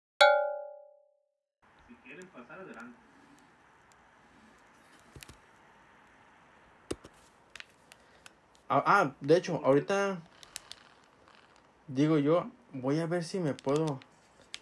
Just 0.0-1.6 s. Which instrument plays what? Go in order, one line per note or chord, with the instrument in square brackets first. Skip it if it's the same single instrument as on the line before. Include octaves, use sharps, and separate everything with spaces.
[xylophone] C#5 D5 G5 G#5 F6 F#6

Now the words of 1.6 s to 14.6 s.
si quieren pasar adelante. Ah, ah, de hecho, ahorita digo yo, voy a ver si me puedo.